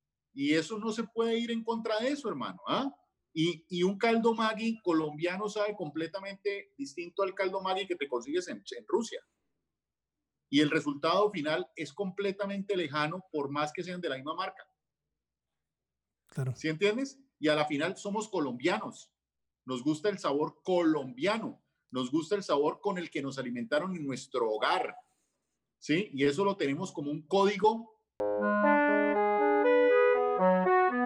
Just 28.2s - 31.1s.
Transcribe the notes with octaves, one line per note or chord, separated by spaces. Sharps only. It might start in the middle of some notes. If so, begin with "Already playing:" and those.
Already playing: G#2
G#3
D4
G#3
G#4
D4
B4
G#4
B3
F#3
F#4
B3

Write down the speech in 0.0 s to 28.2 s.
Y eso no se puede ir en contra de eso, hermano. ¿ah? Y, y, un caldo Maggi colombiano sabe completamente distinto al caldo Maggi que te consigues en, en Rusia. Y el resultado final es completamente lejano, por más que sean de la misma marca. Claro. ¿Sí entiendes? Y a la final somos colombianos nos gusta el sabor colombiano, nos gusta el sabor con el que nos alimentaron en nuestro hogar, ¿sí? Y eso lo tenemos como un código